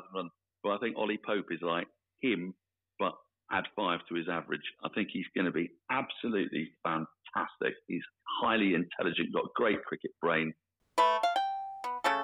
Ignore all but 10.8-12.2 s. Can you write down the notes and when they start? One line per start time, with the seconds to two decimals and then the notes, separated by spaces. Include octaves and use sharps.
10.98 A3 B4
11.23 F5
11.36 G5
11.84 B3
12.04 C#3 A3 C#4 A4